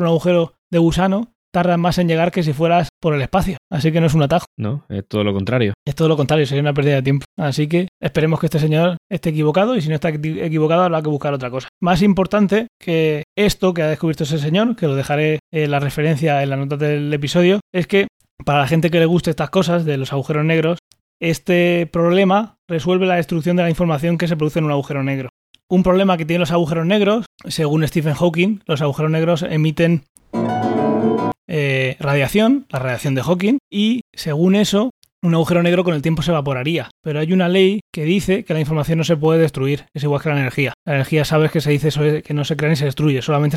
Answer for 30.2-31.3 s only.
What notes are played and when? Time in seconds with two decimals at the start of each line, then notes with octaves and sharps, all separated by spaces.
30.33 A#2 E3 F3 G3 A#3
30.45 F#5 A5
30.61 A3 B3 C#4 E4 F4
30.76 D3 D#3 A3 D#4 E4 G#4
30.99 A#3 F4 A4
31.17 F3 B3 D4 F4 G4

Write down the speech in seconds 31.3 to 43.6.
eh, radiación, la radiación de Hawking, y según eso, un agujero negro con el tiempo se evaporaría. Pero hay una ley que dice que la información no se puede destruir, es igual que la energía. La energía sabes que se dice eso, que no se crea ni se destruye, solamente